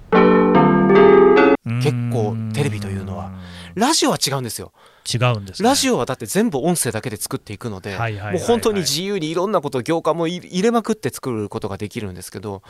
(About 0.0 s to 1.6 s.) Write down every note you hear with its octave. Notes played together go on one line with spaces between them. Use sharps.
F#3 A#3 D4 G4 A4 B4
D#3 G3 C4 F4
G4
C4 F4 G#4 A4
C#4 E4 A4 C#5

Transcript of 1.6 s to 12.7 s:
結構テレビというのは。ラジオは違うんですよ。違うんです、ね、ラジオはだって全部音声だけで作っていくので、もう本当に自由にいろんなこと行間も入れまくって作ることができるんですけど。